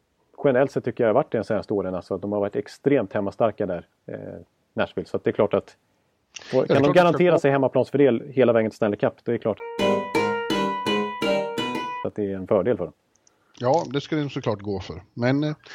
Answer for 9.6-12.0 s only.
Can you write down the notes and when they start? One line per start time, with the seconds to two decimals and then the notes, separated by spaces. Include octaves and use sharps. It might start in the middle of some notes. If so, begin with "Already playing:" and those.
Already playing: A#4
9.79 G#2 D#3 G3 B3 B4
10.14 G#2 A#4
10.50 D#3 G3 C#4 B4
10.86 G#2 B4
11.21 D#3 G3 C#4 A#4
11.57 B2 B4
11.75 B4